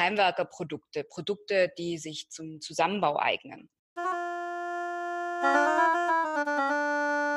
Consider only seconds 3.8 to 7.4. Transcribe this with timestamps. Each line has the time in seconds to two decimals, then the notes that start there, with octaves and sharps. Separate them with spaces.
3.97 F4
4.04 F#4
4.11 F4
5.43 C#4
5.54 D4
5.65 D#4
5.77 E4
5.94 F4
6.08 E4
6.24 D#4
6.35 D4
6.46 D4
6.57 C#4
6.69 D4